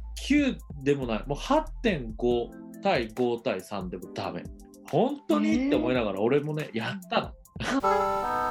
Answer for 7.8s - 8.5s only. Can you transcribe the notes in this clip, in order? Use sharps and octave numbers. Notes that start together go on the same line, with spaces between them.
G3 A4
G#4
A4
B3 D#4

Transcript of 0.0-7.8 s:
9でもない。もう8.5対5対3でもダメ。本当に、えー？って思いながら俺もね、やったの。